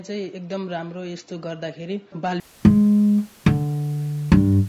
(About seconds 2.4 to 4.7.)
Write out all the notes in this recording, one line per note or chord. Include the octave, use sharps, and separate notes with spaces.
G#3
D3
G2